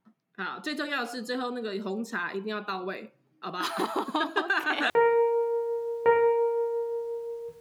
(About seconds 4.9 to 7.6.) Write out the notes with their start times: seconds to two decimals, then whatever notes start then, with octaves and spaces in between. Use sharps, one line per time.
4.95 A#4
6.06 A#4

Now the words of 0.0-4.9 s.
好，最重要的是最后那个红茶一定要到位，好不好？